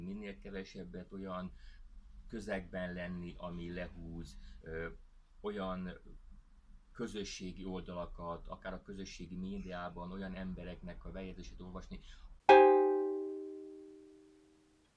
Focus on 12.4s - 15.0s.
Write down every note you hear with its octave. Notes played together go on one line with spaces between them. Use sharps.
D#4 G4 C5 G#5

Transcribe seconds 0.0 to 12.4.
minél kevesebbet olyan közegben lenni, ami lehúz, olyan közösségi oldalakat, akár a közösségi médiában olyan embereknek a bejegyzését olvasni,